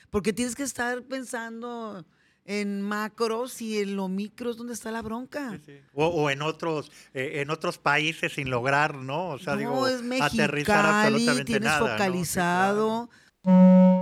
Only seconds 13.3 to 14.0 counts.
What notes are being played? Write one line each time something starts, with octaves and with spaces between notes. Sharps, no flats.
F#3